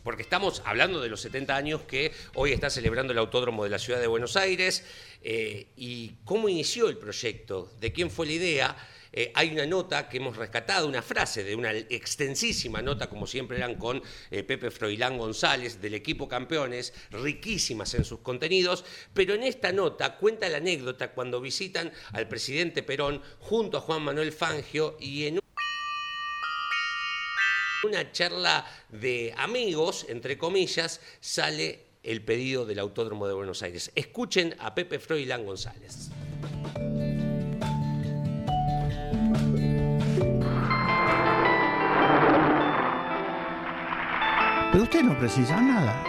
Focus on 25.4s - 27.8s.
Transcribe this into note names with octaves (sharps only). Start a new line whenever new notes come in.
D6 A#6 D#7 F#7
D#6 F6
F6 A#6 C#7 D#7 F7
G6 A6 B6 C#7 E7 G7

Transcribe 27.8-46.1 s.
una charla de amigos, entre comillas, sale el pedido del Autódromo de Buenos Aires. Escuchen a Pepe Froilán González. No precisa nada.